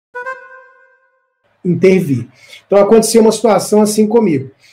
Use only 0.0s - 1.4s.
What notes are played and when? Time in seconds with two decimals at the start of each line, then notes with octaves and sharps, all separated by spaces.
0.15 B4
0.25 C5